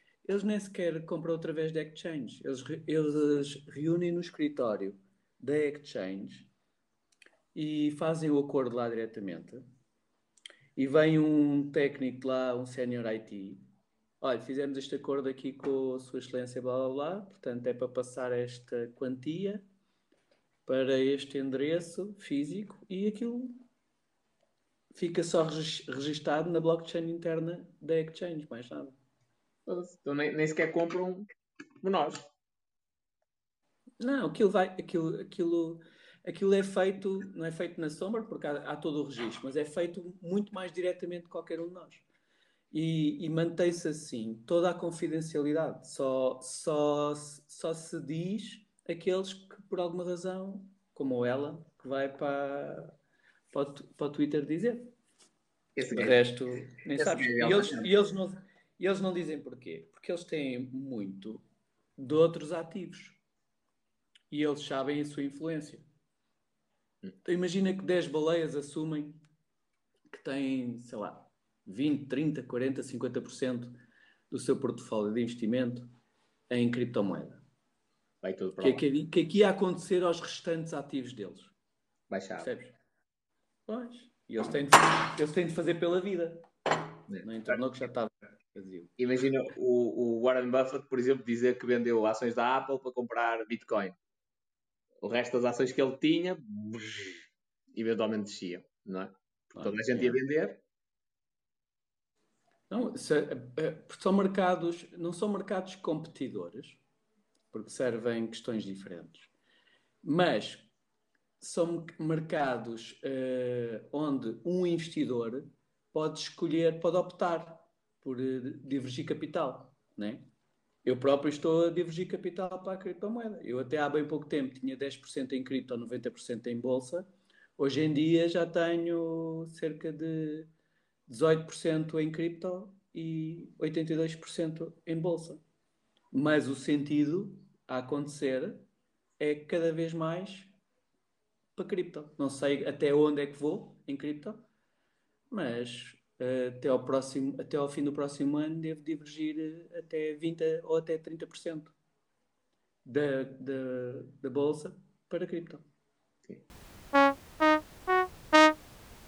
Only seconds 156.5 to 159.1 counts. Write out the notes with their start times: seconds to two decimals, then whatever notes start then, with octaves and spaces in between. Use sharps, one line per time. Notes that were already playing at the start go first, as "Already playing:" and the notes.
156.94 C#4
157.41 D#4
157.87 F#4
158.33 D#4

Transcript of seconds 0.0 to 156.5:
eles nem sequer compram através de exchange. Eles, eles reúnem no escritório da exchange e fazem o acordo lá diretamente. E vem um técnico lá, um senior IT. Olha, fizemos este acordo aqui com a Sua Excelência, blá blá blá. Portanto, é para passar esta quantia para este endereço físico e aquilo fica só registado na blockchain interna da exchange, mais nada. Então nem, nem sequer compram menores. Não, aquilo vai, aquilo, aquilo aquilo é feito, não é feito na sombra, porque há, há todo o registro, mas é feito muito mais diretamente de qualquer um de nós. E, e mantém-se assim toda a confidencialidade. Só, só, só se diz aqueles que, por alguma razão, como ela, que vai para, para, o, para o Twitter dizer. Esse o resto, nem sabes. E eles, e, eles não, e eles não dizem porquê. Porque eles têm muito de outros ativos. E eles sabem a sua influência. Então imagina que 10 baleias assumem que têm, sei lá, 20, 30, 40, 50% do seu portfólio de investimento em criptomoeda. Vai tudo para que, é que, que é que ia acontecer aos restantes ativos deles? Baixar. Percebes? Pois. E eles têm de, eles têm de fazer pela vida. É. Não entornou que já estava vazio. Imagina o, o Warren Buffett, por exemplo, dizer que vendeu ações da Apple para comprar Bitcoin o resto das ações que ele tinha, eventualmente desciam, não é? Porque toda a gente ia vender. Não, se, é, são mercados, não são mercados competidores, porque servem questões diferentes, mas são mercados uh, onde um investidor pode escolher, pode optar por divergir capital, né? Eu próprio estou a divergir capital para a criptomoeda. Eu até há bem pouco tempo tinha 10% em cripto, 90% em bolsa. Hoje em dia já tenho cerca de 18% em cripto e 82% em bolsa. Mas o sentido a acontecer é cada vez mais para cripto. Não sei até onde é que vou em cripto, mas até, ao próximo, até ao fim do próximo ano devo divergir uh, até 20% ou até 30% da, da, da bolsa para cripto. Sim.